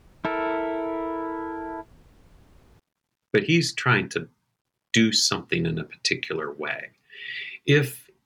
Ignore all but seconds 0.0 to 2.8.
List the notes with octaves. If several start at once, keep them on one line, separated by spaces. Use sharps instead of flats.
E4 A4 A#4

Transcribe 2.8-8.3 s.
But he's trying to do something in a particular way. If